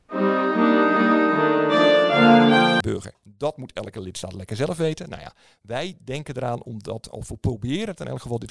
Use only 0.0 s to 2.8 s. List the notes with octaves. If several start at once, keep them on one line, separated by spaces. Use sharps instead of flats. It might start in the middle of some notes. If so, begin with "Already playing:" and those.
G3 C4 D#4
G3 A#3 D4
G3 A#3 D4
D#3 A3 D4
F3 A3 D4 D5
D3 F3 A#3 D4 F5
F3 G5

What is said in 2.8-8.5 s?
burger. Dat moet elke lidstaat lekker zelf weten. Nou ja, wij denken eraan om dat, of we proberen het in elk geval dit